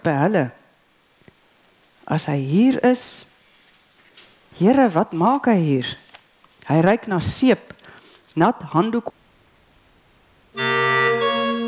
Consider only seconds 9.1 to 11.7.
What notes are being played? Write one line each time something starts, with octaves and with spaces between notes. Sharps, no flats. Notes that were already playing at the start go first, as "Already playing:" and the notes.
C3 A#3 G4 D6
C#5 C#6